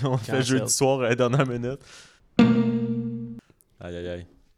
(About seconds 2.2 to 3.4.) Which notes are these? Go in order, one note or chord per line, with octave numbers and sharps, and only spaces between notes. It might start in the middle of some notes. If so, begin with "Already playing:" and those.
B2 A3 A#3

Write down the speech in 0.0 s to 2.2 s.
On le fait jeudi soir à la dernière minute.